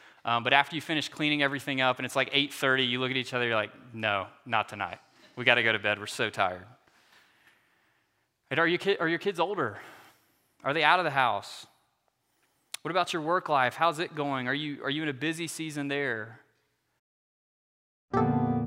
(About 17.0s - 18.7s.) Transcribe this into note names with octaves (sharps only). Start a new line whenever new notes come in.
F2 A#2 D3 A#3 B3 G4 A4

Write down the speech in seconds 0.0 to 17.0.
Um, but after you finish cleaning everything up and it's like 8.30, you look at each other, you're like, no, not tonight. We got to go to bed. We're so tired. And are, you are your kids older? Are they out of the house? What about your work life? How's it going? Are you, are you in a busy season there?